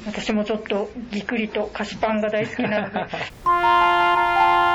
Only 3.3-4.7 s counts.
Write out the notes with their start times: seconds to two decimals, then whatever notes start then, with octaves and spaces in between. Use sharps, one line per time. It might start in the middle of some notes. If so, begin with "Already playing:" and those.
3.46 F4 C6
3.63 A#5
3.81 A5
3.99 A5
4.16 F4 A#5
4.36 G5
4.40 A5